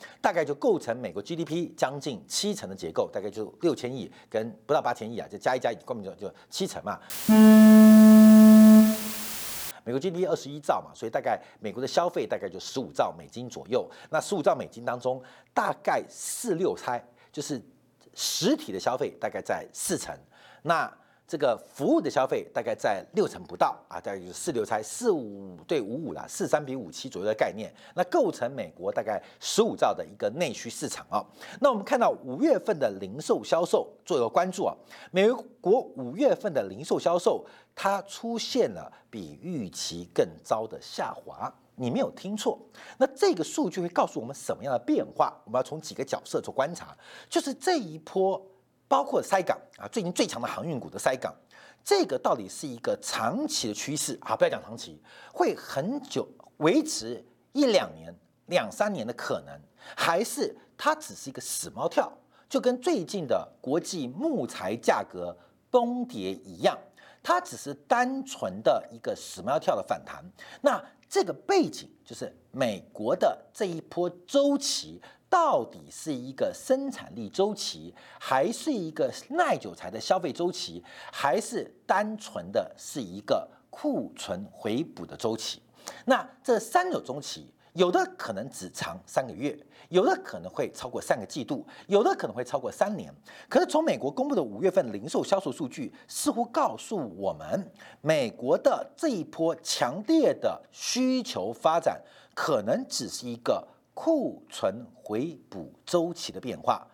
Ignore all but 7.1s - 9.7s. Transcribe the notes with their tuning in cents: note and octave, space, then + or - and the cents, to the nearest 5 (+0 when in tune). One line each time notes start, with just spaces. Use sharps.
A3 -25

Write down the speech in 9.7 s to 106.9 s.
美国 GDP 二十一兆嘛，所以大概美国的消费大概就十五兆美金左右。那十五兆美金当中，大概四六猜就是实体的消费大概在四成，那。这个服务的消费大概在六成不到啊，大概就是四六才四五对五五啦，四三比五七左右的概念，那构成美国大概十五兆的一个内需市场啊。那我们看到五月份的零售销售做一个关注啊，美国五月份的零售销售它出现了比预期更糟的下滑，你没有听错。那这个数据会告诉我们什么样的变化？我们要从几个角色做观察，就是这一波。包括塞港啊，最近最强的航运股的塞港，这个到底是一个长期的趋势啊？不要讲长期，会很久维持一两年、两三年的可能，还是它只是一个死猫跳，就跟最近的国际木材价格崩跌一样，它只是单纯的一个死猫跳的反弹。那这个背景就是美国的这一波周期。到底是一个生产力周期，还是一个耐久材的消费周期，还是单纯的是一个库存回补的周期？那这三种周期，有的可能只长三个月，有的可能会超过三个季度，有的可能会超过三年。可是从美国公布的五月份零售销售数据，似乎告诉我们，美国的这一波强烈的需求发展，可能只是一个。库存回补周期的变化。